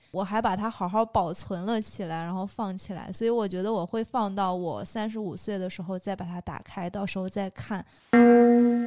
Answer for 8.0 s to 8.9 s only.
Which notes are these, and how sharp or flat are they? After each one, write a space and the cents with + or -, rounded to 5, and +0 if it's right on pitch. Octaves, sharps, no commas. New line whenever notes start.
A#3 +40